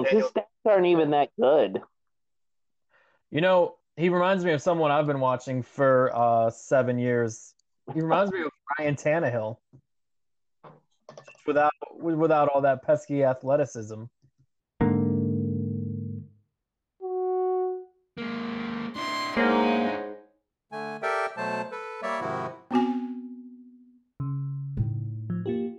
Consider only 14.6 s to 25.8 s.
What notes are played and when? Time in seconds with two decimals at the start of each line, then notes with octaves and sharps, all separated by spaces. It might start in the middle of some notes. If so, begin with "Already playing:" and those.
14.81 G#2 D3 A#3
17.03 F#4
18.18 G#3 A#3
18.96 D4 E4 C6
19.37 G#3 A#3 D#4 C5 C#5 F#5
20.72 D3 A3 G#5
21.02 G4 A4 A#4 D5 E5 G5
21.37 B2 F#3 A3 C5 A5
21.72 A4 B4
22.02 G3 A#3 C#5 D5 E5
22.20 G#2 C3 D#3 F3 E4 F#4
22.71 B3 C4 F#4 G#5
24.20 C#3
24.77 A2 D#4
25.30 F3
25.46 A#3 F4 G4